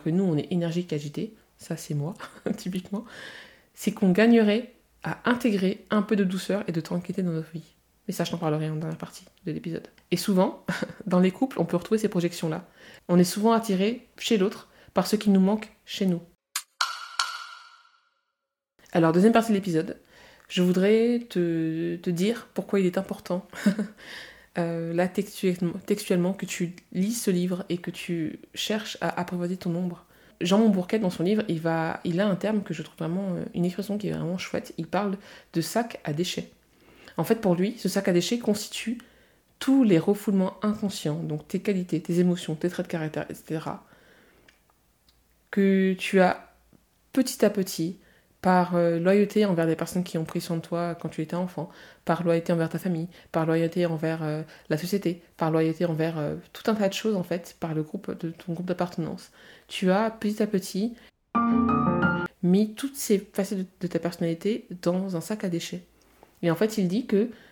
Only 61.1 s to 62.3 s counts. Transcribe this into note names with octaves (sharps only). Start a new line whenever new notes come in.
A#3 D6
F2
D3 D#6
F3
F3 F6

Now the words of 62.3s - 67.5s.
mis toutes ces facettes de, ta personnalité dans un sac à déchets. Et en fait, il dit que